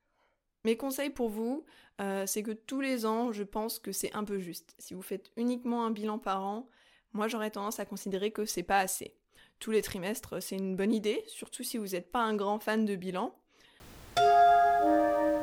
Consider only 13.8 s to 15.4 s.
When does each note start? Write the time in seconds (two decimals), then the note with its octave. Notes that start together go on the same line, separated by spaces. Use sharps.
14.17 G#4 F5
14.82 D#4 D5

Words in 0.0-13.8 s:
Mes conseils pour vous, euh, c'est que tous les ans, je pense que c'est un peu juste. Si vous faites uniquement un bilan par an, moi j'aurais tendance à considérer que c'est pas assez tous les trimestres, c'est une bonne idée, surtout si vous n'êtes pas un grand fan de bilan.